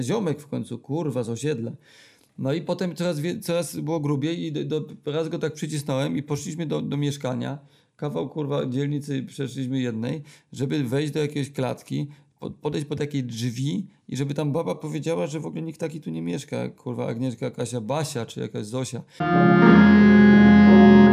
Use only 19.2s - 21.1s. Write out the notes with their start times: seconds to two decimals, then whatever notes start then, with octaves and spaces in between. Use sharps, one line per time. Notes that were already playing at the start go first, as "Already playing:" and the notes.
Already playing: D#2 F3
19.33 C#3 G#3 C#4 F4
19.62 A#3
19.66 F2 G#3
20.00 C3 F#3
20.33 F2
20.66 C3 F#3 A#3 C#4